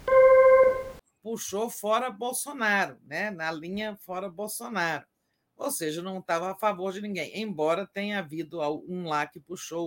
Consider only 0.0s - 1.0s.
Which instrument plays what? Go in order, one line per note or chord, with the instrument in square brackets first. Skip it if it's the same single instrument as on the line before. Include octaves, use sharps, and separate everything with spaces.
[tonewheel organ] C5